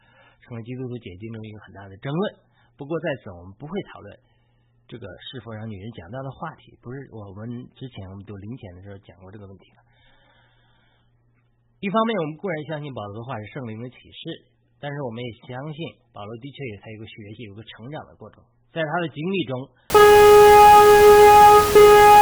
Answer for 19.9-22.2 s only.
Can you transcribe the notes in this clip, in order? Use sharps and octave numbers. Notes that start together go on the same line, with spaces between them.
G#4
G#4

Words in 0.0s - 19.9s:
成为基督徒解经中一个很大的争论。不过在此我们不会讨论这个是否让女人讲到的话题，不是我们之前我们读灵前的时候讲过这个问题了。一方面，我们固然相信保罗的话是圣灵的启示，但是我们也相信保罗的确有他有个学习、有个成长的过程，在他的经历中，